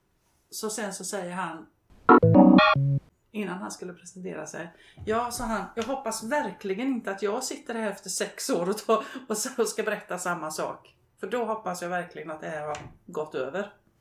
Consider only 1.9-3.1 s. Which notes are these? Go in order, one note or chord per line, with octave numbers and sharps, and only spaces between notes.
B3 D4 E4 F#4 A4 A#4
A2 E3
F#3 G3 B3 C#4 D#4
D#5 G#5 C#6 D6 F6
C#3